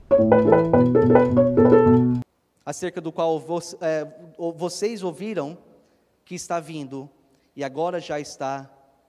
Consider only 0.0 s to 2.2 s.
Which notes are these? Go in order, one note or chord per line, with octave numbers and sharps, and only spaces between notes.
C#5
A2
B4
E3 A4
B4
B2 B4
A4
B2
A4
B4
B2
C#5
B2 A4
B4
A4
B2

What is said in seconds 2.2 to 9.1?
acerca do qual é, vocês ouviram que está vindo e agora já está